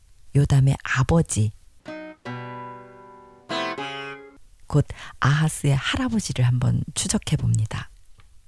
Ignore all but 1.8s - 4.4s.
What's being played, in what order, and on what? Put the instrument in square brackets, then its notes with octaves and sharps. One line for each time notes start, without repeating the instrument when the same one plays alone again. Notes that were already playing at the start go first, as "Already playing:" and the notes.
[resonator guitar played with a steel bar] F#3 D#4
B2 G3 B4
[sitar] C3 A3 B3 [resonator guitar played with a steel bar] F3 E4
[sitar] C#3 [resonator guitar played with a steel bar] G#4